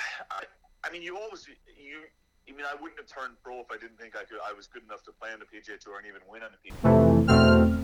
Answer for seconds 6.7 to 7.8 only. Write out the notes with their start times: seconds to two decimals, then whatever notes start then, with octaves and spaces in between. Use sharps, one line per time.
6.83 F2 C3 E3 A3
7.27 E2 B2 A3 C4 F6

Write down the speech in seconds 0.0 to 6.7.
I, I mean, you always you. I mean, I wouldn't have turned pro if I didn't think I could. I was good enough to play on the PGA Tour and even win on the